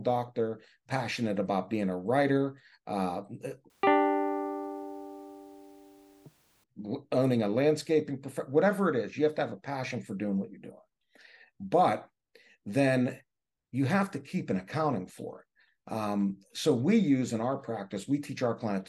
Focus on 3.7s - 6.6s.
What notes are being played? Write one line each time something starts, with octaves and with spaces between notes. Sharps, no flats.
D4 G4